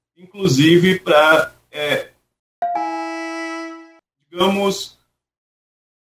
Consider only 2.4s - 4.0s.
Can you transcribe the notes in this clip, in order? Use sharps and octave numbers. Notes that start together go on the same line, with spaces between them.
F5
E4 G#5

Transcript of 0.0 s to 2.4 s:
inclusive, para, é,